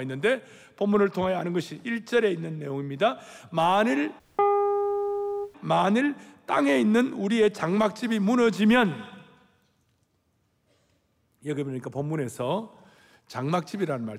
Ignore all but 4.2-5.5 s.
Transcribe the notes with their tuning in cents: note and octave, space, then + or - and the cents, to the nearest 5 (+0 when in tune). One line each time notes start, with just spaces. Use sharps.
G#4 -40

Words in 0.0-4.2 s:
있는데 본문을 통하여 아는 것이 1절에 있는 내용입니다. 만일